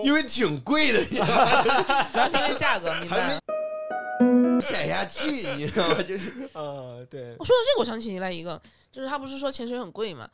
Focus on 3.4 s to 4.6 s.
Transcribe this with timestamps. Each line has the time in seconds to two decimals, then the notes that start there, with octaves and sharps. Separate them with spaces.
3.49 D#5
3.90 F#5
4.20 B3
4.44 E4